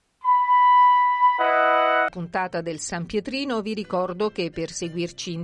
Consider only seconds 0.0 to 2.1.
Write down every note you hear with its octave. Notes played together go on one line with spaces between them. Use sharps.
B5
E4 B4 D#5 F#5